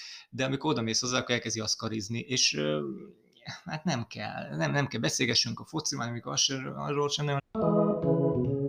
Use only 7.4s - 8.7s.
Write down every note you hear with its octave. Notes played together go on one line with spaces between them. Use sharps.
A3
E3 G#3
C#3 E3
B2
C#3